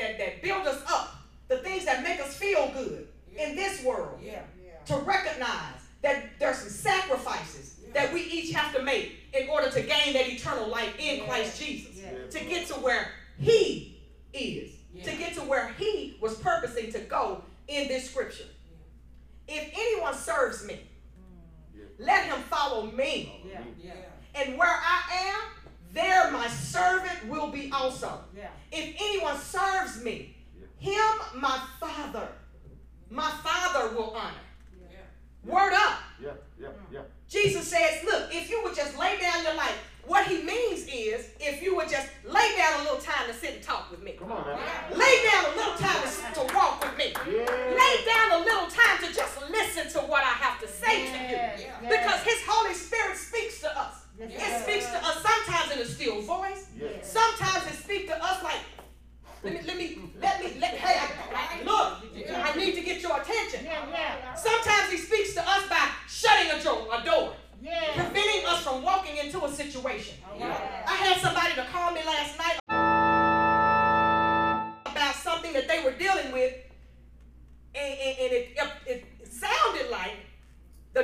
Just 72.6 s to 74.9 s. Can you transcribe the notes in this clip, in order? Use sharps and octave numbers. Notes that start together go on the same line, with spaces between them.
E2 A2 A5 E6